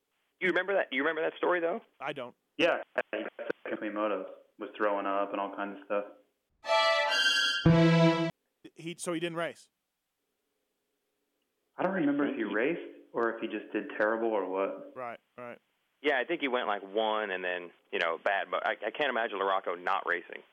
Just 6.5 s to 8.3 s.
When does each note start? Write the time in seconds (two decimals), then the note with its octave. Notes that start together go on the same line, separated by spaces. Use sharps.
6.66 D5 E5 A5
7.09 F6 G6 G#6
7.66 E3 F3 E4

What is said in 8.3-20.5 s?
He so he didn't race. I don't remember if he raced or if he just did terrible or what. Right, right. Yeah, I think he went like one and then you know bad. But I, I can't imagine Larocco not racing.